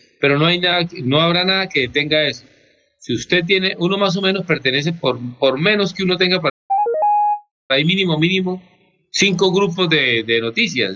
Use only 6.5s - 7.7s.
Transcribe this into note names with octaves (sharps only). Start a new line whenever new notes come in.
G5
G#5
A#4
D#5
G#5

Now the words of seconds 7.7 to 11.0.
ahí mínimo, mínimo, cinco grupos de, noticias.